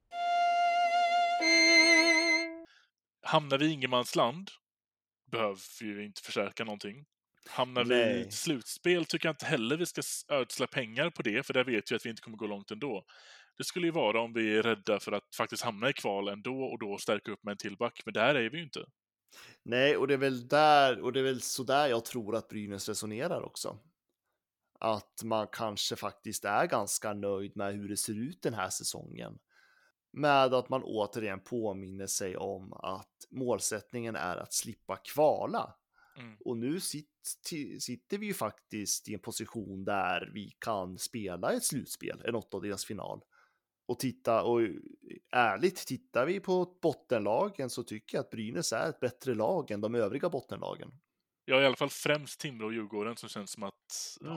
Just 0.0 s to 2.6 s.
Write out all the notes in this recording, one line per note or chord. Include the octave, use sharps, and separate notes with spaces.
F5
E4 C7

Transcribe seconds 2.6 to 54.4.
Hamnar vi i ingenmansland behöver vi inte förstärka någonting. Hamnar Nej. vi i ett slutspel tycker jag inte heller vi ska ödsla pengar på det, för där vet vi att vi inte kommer gå långt ändå. Det skulle ju vara om vi är rädda för att faktiskt hamna i kval ändå och då stärka upp med en till back, men där är vi ju inte. Nej, och det är väl där, och det är väl så där jag tror att Brynäs resonerar också. Att man kanske faktiskt är ganska nöjd med hur det ser ut den här säsongen. Med att man återigen påminner sig om att målsättningen är att slippa kvala. Mm. Och nu sitter, vi ju faktiskt i en position där vi kan spela ett slutspel, en åttondelsfinal och titta och ärligt tittar vi på bottenlagen så tycker jag att Brynäs är ett bättre lag än de övriga bottenlagen. Ja, i alla fall främst Timrå och Djurgården som känns som att mm.